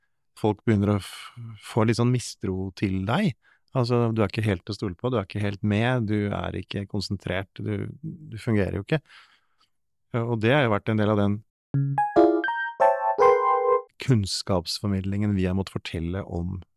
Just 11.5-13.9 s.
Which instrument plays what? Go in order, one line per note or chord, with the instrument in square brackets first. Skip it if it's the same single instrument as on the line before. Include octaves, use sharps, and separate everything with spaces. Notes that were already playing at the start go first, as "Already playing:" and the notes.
[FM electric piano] C#3
G#5
E4 F4 G#4 D5 F5
A#5 G6
C5 C#5 E5 G5 A5
G#4 A#4 B4 G5 C6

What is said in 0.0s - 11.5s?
Folk begynner å få litt sånn mistro til deg. Altså, du er ikke helt til å stole på, du er ikke helt med, du er ikke konsentrert, du, du fungerer jo ikke. Og det har jo vært en del av den